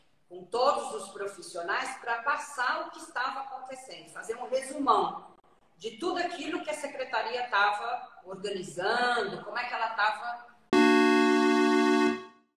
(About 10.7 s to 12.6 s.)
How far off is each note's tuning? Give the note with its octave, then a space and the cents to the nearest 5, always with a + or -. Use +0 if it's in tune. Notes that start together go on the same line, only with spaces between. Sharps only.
A#3 +0 D4 +20 F#4 +0